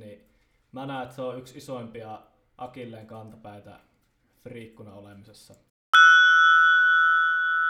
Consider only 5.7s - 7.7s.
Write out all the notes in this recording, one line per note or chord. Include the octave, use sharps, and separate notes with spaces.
E6 F#6